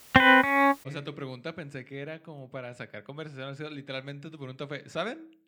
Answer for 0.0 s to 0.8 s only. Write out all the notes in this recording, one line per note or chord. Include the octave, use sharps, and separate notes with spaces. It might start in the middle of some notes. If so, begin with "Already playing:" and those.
C4 B4
C#4